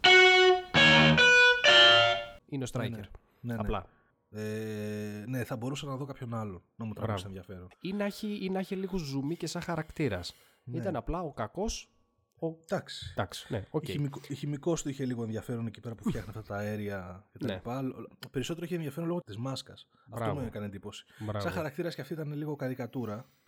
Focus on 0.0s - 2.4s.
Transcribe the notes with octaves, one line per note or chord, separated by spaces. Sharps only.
F#4 F#5
D#2 C#5
B4
D5 F5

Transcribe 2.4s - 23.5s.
Είναι ο Striker. Ναι, ναι. ναι, Απλά. Ε, ναι, θα μπορούσα να δω κάποιον άλλο να μου τραβήξει ενδιαφέρον. Ή να έχει, ή να έχει λίγο ζουμί και σαν χαρακτήρας. Ναι. Ήταν απλά ο κακός. Ο... Εντάξει. Εντάξει, ναι, οκ. Η, χημικό, η χημικός του είχε λίγο ενδιαφέρον εκεί πέρα που φτιάχνει αυτά τα αέρια και τα Ναι. λοιπά. Περισσότερο είχε ενδιαφέρον λόγω της μάσκας. Αυτό Μπράβο. μου έκανε εντύπωση. Μπράβο. Σαν χαρακτήρας και αυτή ήταν λίγο καρικατούρα.